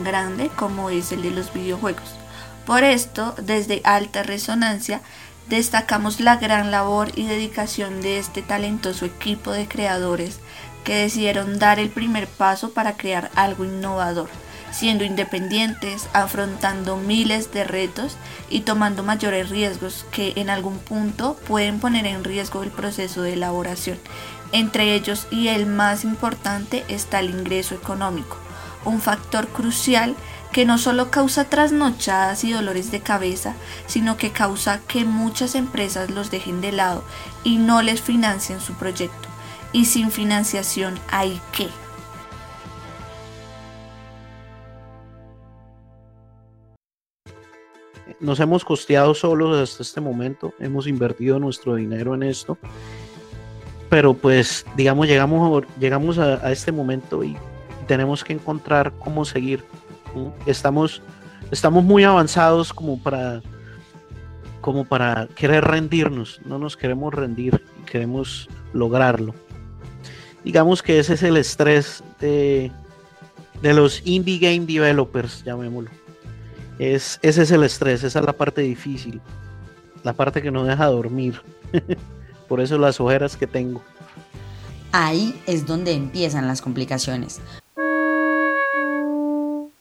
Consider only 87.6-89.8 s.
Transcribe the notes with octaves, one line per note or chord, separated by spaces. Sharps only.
D#4 C#5
D4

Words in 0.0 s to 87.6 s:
grande como es el de los videojuegos. Por esto, desde Alta Resonancia, destacamos la gran labor y dedicación de este talentoso equipo de creadores que decidieron dar el primer paso para crear algo innovador, siendo independientes, afrontando miles de retos y tomando mayores riesgos que en algún punto pueden poner en riesgo el proceso de elaboración entre ellos y el más importante está el ingreso económico, un factor crucial que no solo causa trasnochadas y dolores de cabeza, sino que causa que muchas empresas los dejen de lado y no les financien su proyecto. Y sin financiación hay qué. Nos hemos costeado solos hasta este momento, hemos invertido nuestro dinero en esto pero pues digamos llegamos llegamos a, este momento y tenemos que encontrar cómo seguir estamos estamos muy avanzados como para como para querer rendirnos no nos queremos rendir queremos lograrlo. Digamos que ese es el estrés de, de los indie game developers llamémoslo es, ese es el estrés esa es la parte difícil la parte que no deja dormir por eso las ojeras que tengo. Ahí es donde empiezan las complicaciones,